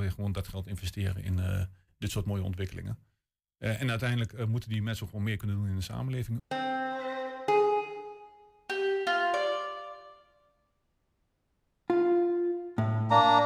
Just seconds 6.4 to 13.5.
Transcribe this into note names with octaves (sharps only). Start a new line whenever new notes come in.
C4
G#4
G4
F4
D5
F4
A2
A#3 D4 A#5